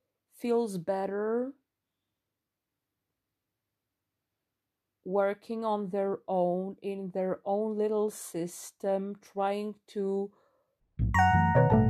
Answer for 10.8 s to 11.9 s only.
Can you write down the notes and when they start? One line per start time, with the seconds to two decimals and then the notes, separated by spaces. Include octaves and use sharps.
10.99 A#1 A2
11.14 F#2 F#5 A#5 C#6
11.33 F#2 E3 A3
11.55 B2 D#3 B4 C#5 D#5
11.70 A1 G2 B2 A3 A4 A5